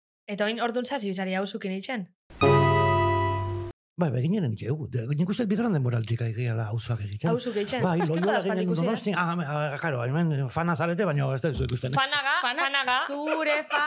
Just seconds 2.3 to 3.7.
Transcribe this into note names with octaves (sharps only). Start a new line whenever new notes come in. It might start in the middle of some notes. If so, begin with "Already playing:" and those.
G2 C#3 F4 G4 E5 B5 D#6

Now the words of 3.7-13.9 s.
Bai, ba, egin genuen egu. Nik uste bigarren denboraldik egiala auzoak egiten. Hauzuk eitzen? Bai, loiola eh? donosti. Ah, ah, karo, hemen fana zarete, baina ez da zu ikusten. eh? Fanaga, Fana- fanaga. Zure fa...